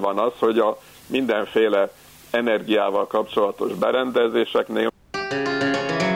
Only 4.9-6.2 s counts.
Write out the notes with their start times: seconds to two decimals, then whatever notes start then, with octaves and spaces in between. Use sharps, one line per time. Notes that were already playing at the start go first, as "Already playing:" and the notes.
5.14 G4
5.31 C#3
5.46 F4
5.61 C#3
5.74 C#4
5.89 E3
6.00 F#3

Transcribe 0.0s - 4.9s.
van az, hogy a mindenféle energiával kapcsolatos berendezéseknél